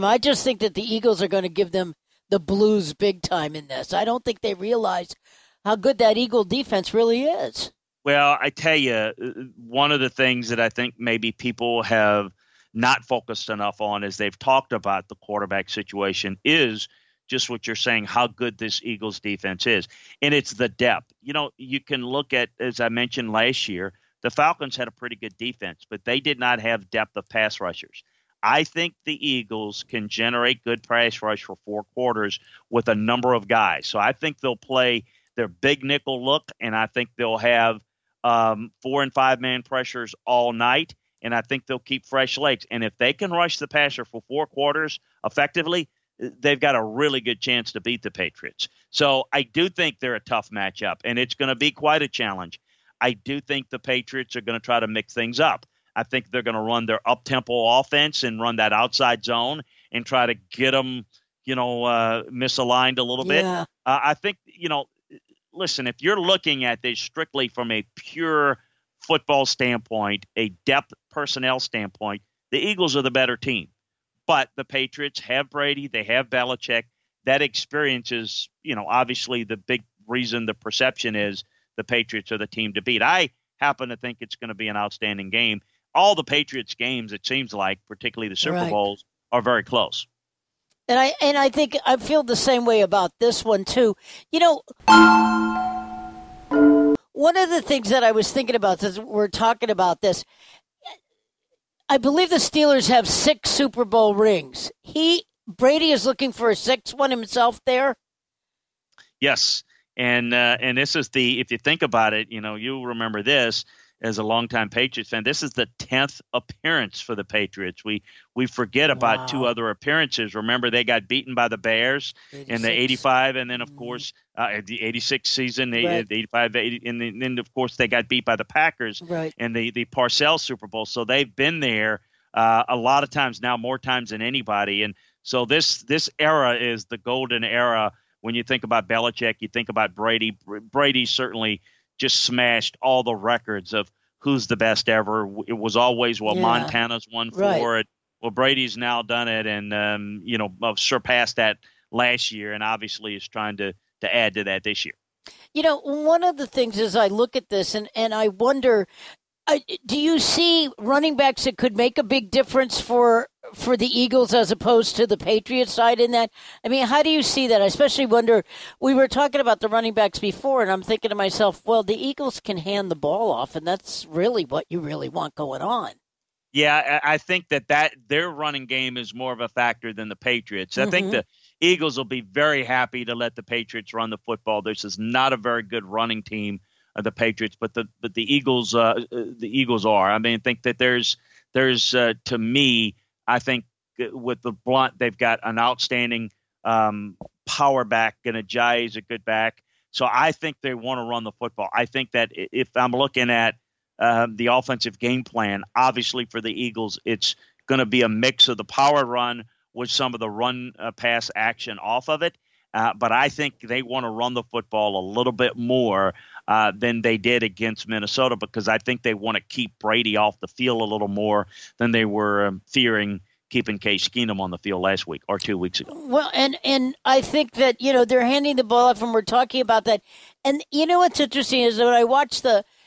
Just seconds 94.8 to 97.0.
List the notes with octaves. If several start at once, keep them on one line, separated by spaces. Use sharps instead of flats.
A3 E4 A5 C6 F6
F#5
D4 A4 E5